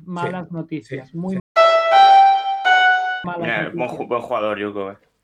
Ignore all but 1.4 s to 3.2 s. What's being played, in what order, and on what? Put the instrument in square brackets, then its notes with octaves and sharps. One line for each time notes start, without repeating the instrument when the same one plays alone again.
[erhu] E5
G5
F#5